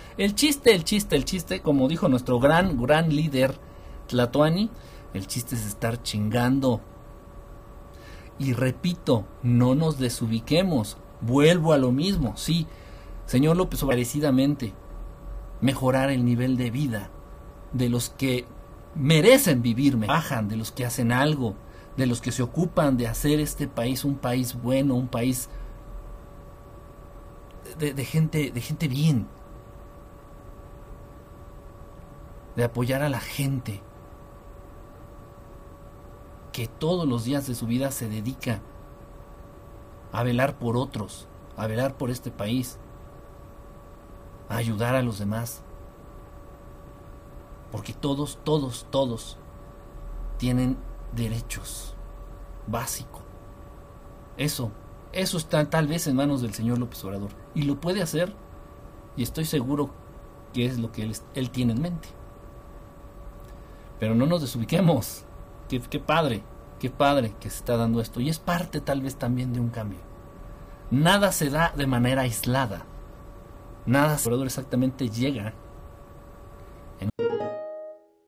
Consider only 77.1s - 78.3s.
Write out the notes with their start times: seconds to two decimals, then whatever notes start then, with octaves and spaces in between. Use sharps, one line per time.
77.19 A#4
77.30 G#4
77.40 D#5